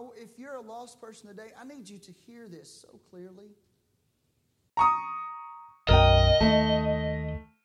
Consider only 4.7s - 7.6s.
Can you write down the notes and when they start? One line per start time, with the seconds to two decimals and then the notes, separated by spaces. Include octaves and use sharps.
4.77 A#5 C#6 D#6
5.89 B1 F#2 B2 A#4 D#5 G5
6.40 D#2 A3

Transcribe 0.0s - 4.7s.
If you're a lost person today, I need you to hear this so clearly.